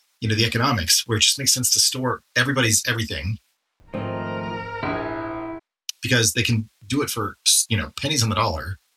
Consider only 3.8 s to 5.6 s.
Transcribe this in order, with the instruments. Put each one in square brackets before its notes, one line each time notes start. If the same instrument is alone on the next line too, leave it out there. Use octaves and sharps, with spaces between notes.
[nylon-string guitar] G#2 [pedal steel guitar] D#3 F3 A3 [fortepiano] C4 [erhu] A#4
[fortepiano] A#1 [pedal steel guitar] E4 G#5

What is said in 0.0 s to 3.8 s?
you know the economics where it just makes sense to store everybody's everything